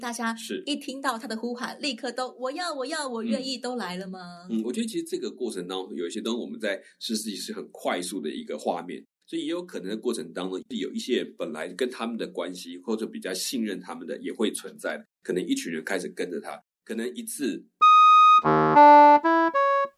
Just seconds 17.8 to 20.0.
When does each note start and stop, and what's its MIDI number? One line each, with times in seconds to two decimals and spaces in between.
17.82 18.38 87
18.44 18.74 39
18.75 19.16 62
19.24 19.48 64
19.54 19.84 73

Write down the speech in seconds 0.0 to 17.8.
嗯、大家是一听到他的呼喊，立刻都我要，我要，我愿意，都来了吗？嗯，我觉得其实这个过程当中，有一些东西我们在是自己是很快速的一个画面，所以也有可能的过程当中，有一些本来跟他们的关系或者比较信任他们的，也会存在。可能一群人开始跟着他，可能一次。